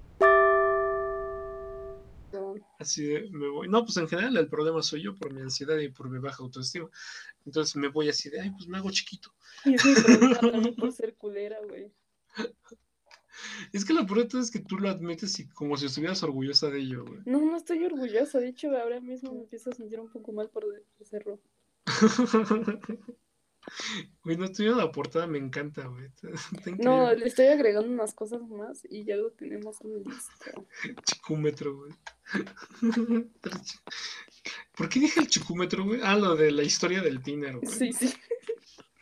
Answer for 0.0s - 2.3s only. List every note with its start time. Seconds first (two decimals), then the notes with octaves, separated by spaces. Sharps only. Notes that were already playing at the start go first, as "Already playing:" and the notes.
0.21 G4 E5 D6 A6